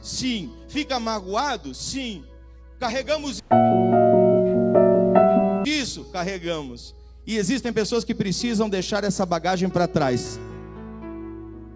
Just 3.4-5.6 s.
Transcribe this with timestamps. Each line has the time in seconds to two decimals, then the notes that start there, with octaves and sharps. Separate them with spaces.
3.51 A#2 E5 F#5
3.72 F#3
3.92 F#3 D#5 F5
4.13 F#3
4.33 F#3
4.54 A#2
4.74 F#3 D5 E5
4.95 F#3
5.15 G3 E5 F#5
5.36 G3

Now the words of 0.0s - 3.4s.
Sim. Fica magoado? Sim. Carregamos